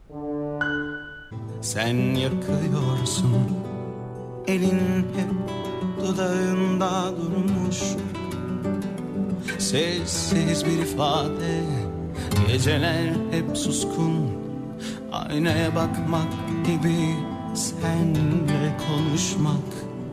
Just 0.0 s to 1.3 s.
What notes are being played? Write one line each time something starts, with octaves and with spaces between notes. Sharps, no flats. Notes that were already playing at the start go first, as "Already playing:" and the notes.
D3
F#6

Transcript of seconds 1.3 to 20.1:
sen yakıyorsun. Elin hep dudağında durmuş. Sessiz bir ifade Geceler hep suskun. Aynaya bakmak gibi Senle konuşmak